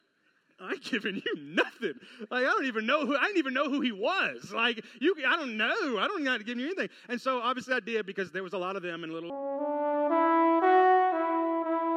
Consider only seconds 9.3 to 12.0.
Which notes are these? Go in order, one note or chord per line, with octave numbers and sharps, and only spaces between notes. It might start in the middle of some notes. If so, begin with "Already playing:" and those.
Already playing: C#4
D4
E4
F#4
E4
E4